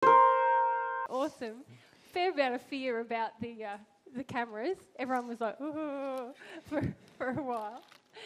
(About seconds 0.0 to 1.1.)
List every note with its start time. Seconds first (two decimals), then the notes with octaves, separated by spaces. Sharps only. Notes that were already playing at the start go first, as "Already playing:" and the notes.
0.02 A#4 C5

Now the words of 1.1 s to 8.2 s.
Awesome. Fair amount of fear about the, uh, the cameras. Everyone was like, oh, for, for a while.